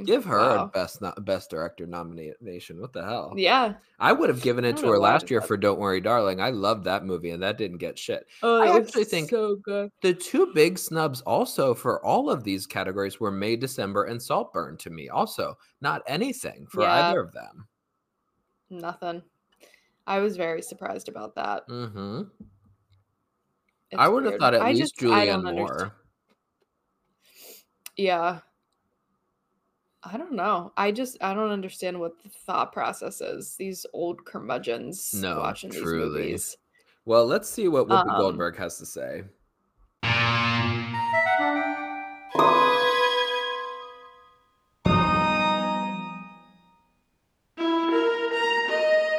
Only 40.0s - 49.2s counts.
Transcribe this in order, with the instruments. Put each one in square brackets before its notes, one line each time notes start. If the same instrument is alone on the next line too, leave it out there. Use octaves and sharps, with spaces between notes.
[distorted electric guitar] A#2
[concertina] A#5
E5
F#5
D4
G5
[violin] B4 G#6 [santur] C6 D#6
[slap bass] F3 G3 B3 [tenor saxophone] D#4 [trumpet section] G#5 A#5 [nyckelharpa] D#6
[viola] E4
A#4
A#5
D#5